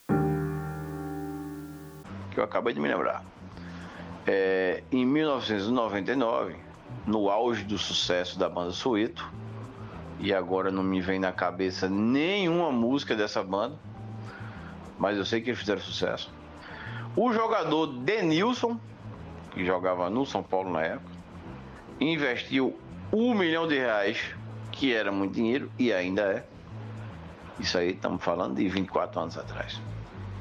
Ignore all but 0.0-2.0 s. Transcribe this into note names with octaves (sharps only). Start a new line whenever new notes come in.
D#2 D3 G3